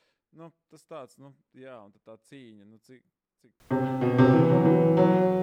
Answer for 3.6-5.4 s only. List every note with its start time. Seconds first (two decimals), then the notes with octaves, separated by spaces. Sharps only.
3.71 C3
4.01 B2
4.18 C3
4.34 E3
4.50 F#3
4.65 E3
4.97 F#3